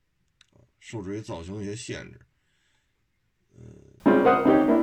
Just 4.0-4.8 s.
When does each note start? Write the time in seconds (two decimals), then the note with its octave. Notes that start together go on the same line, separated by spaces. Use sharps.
4.06 G3 G#3 C4 C#4 F4
4.24 A#4 C5 F#5 D#6
4.45 C4 D#4 G4 C#5
4.68 A#3 D4 E4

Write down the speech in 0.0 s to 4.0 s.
受制于造型的一些限制。嗯，